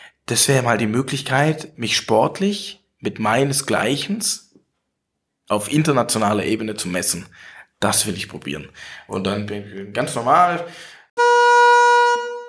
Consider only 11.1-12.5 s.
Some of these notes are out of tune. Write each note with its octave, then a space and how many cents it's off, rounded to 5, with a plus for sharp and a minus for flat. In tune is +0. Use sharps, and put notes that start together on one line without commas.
B4 -45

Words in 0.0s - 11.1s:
das wäre mal die Möglichkeit, mich sportlich mit meinesgleichen auf internationaler Ebene zu messen. Das will ich probieren. Und dann bin ich ganz normal